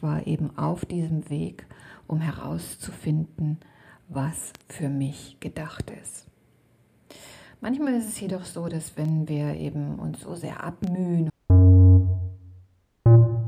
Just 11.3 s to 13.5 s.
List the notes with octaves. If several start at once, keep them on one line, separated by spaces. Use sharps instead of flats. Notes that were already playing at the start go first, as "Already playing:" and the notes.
F#2
A#2